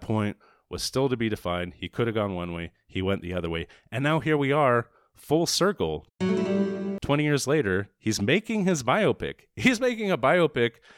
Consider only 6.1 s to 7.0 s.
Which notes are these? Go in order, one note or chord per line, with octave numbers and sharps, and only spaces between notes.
F#3
A3
E4
G3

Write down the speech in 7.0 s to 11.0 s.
20 years later he's making his biopic he's making a biopic